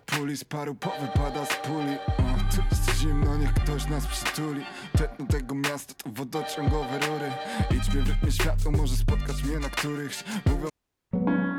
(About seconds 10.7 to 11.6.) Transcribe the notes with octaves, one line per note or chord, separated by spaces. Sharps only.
F#3 G#3 B3
C#4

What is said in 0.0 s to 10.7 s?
puli z paru powypada z puli jest zimno, niech ktoś nas przytuli. Tętno tego miasta to wodociągowe rury. Idźmy w rytmie światła, może spotkać mnie na którychś Mówią